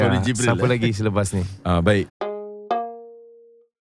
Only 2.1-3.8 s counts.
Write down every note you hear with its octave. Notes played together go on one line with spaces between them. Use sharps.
G#3
A#3